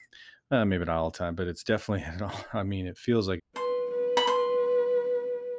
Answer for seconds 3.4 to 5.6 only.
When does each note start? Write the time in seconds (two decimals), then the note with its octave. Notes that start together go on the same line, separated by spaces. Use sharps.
3.56 B4 C6
3.91 B4
4.17 B5
4.27 C6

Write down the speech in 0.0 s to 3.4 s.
uh, maybe not all time, but it's definitely an all, I mean, it feels like